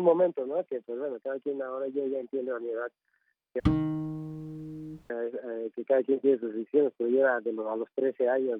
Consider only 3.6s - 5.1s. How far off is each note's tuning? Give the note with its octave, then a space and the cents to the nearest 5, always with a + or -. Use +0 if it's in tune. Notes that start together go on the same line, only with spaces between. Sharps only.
D#3 +0 D#4 +0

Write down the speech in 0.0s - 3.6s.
momento, ¿no? Que pues bueno, cada quien ahora yo ya entiendo a mi edad que,